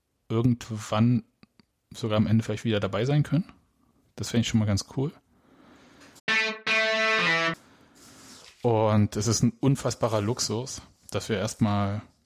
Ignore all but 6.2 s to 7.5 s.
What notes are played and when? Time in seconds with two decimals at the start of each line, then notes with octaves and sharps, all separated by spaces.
6.29 A3
6.68 A3
7.18 F3
7.26 E3